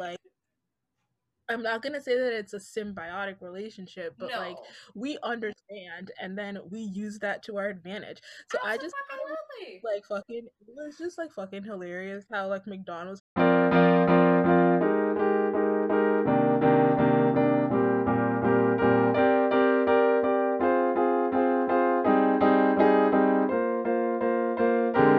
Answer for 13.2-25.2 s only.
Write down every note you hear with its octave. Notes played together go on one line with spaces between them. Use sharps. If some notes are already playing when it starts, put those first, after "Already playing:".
F3 C4 F4 A#4 D5
F3 C4 F4 A#4 D5
F3 C4 F4 A#4 D5
F3 C4 F4 A#4 D5
G#3 D#4 G4 A#4
G#3 D#4 G4 A#4
G#3 D#4 G4 A#4
G#3 D#4 G4 A#4
C3 D#3 A#3 D4
C3 D#3 A#3 D4
C3 D#3 A#3 D4
C3 D#3 A#3 D4
A#2 G3 C4 G4 A#4
A#2 G3 C4 G4 A#4
A#2 G3 C4 G4 A#4
A#2 G3 C4 G4 A#4
C4 G4 A#4 D5
C4 G4 A#4 D5
C4 G4 A#4 D5
C4 G4 A#4 D5
C4 F4 G#4 C5
C4 F4 G#4 C5
C4 F4 G#4 C5
C4 F4 G#4 C5
G3 C4 D#4 G#4
G3 C4 D#4 G#4
G3 C4 D#4 G#4
G3 C4 D#4 G#4
A#3 F4 C5
A#3 F4 C5
A#3 F4 C5
A#3 F4 C5
D3 G#3 C4 G4 A#4